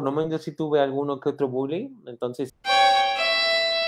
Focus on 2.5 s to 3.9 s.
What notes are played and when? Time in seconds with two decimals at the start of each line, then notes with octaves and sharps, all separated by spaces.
2.65 C#5 G5
3.16 E5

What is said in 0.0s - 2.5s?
lo menos yo sí tuve alguno que otro bully, entonces